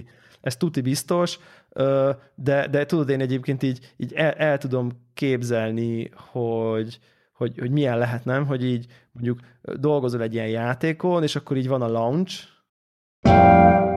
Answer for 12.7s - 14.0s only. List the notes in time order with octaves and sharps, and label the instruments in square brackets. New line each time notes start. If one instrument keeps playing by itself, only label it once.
[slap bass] F2 A2 A3 [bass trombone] G3 [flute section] F5 G5